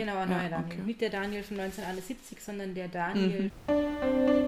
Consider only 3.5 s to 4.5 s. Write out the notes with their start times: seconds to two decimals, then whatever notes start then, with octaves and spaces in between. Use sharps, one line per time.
3.68 D4
4.02 C4
4.27 D4